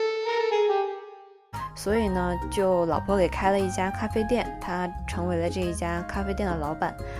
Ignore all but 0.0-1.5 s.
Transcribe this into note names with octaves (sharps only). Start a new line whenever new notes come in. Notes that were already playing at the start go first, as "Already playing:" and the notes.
Already playing: A4
A#4
A4
G#4
G4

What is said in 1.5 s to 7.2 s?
所以呢就老婆给开了一家咖啡店，他成为了这一家咖啡店的老板，